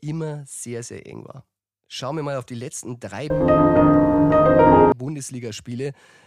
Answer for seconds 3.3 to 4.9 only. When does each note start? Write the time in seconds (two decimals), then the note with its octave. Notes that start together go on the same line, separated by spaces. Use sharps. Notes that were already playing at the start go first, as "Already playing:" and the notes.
Already playing: D#3 C5
3.40 F2
3.48 D#5
3.57 F2
3.75 D#3 D#5
3.94 D#3
4.13 D#3
4.30 D#3 D#5
4.46 F2 C5
4.59 A#4
4.66 F2
4.72 G#4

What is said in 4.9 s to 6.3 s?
Bundesligaspiele.